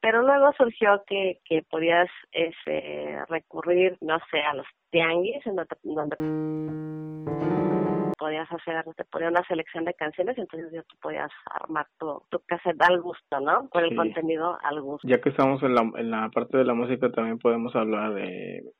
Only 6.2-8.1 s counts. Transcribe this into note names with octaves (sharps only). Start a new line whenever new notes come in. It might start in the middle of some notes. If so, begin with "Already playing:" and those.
Already playing: D#3
D#3
D3 E3
D#3 F3
F#3
F3 G3
F#3 G#3
F#3 G#3